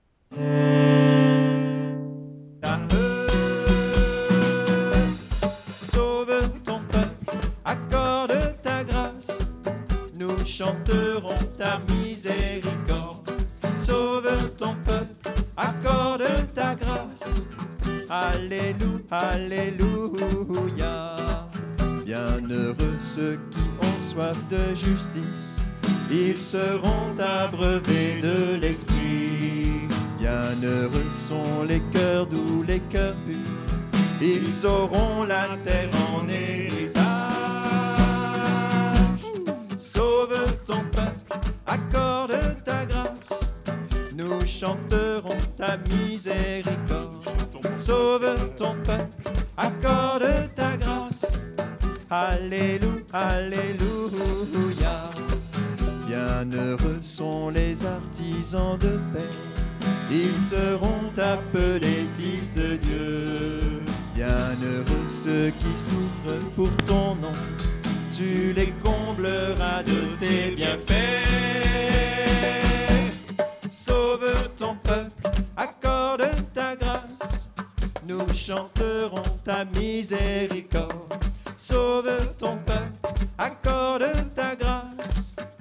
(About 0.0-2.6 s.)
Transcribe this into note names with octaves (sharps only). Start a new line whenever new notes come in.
D3 C4